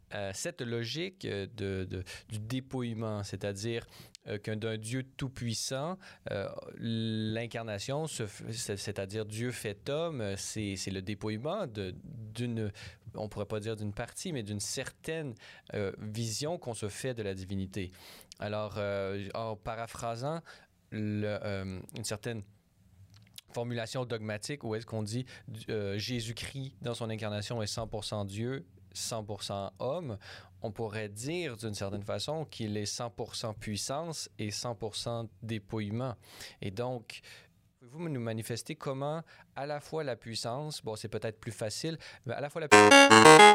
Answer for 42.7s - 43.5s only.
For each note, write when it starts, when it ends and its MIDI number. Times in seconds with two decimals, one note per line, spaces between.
42.72 42.86 44
42.91 43.05 61
43.10 43.20 45
43.24 43.38 51
43.39 43.51 56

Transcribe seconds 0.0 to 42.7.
cette logique du dépouillement, c'est-à-dire qu'un d'un Dieu tout-puissant, l'incarnation, c'est-à-dire Dieu fait homme, c'est le dépouillement d'une, on pourrait pas dire d'une partie, mais d'une certaine vision qu'on se fait de la divinité. Alors, en paraphrasant, euh, une certaine formulation dogmatique où est-ce qu'on dit euh, Jésus-Christ dans son incarnation est 100% Dieu, 100% homme, on pourrait dire d'une certaine façon qu'il est 100% puissance et 100% dépouillement. Et donc, Pouvez-vous nous manifester comment à la fois la puissance, bon c'est peut-être plus facile, mais à la fois la